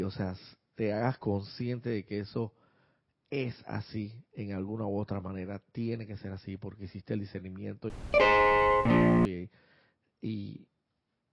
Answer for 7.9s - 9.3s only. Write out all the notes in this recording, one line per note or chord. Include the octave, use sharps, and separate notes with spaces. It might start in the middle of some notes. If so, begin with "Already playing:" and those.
D5
G#4 C5
A#2 F3